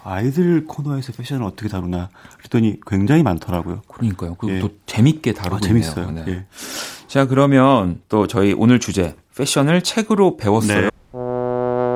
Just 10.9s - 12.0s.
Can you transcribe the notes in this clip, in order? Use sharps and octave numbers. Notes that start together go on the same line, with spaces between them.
B2